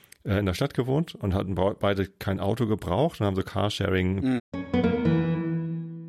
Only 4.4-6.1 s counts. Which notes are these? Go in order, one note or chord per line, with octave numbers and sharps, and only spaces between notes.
C#4
B3
A#3
E3